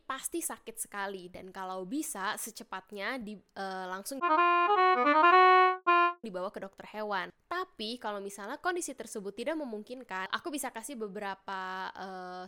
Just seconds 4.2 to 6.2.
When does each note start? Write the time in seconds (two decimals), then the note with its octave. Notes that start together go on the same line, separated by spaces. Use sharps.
4.22 F4
4.29 D#4
4.37 F4
4.68 G#4
4.76 F#4
4.96 B3
5.05 D4
5.14 D#4
5.23 F4
5.32 F#4
5.87 F4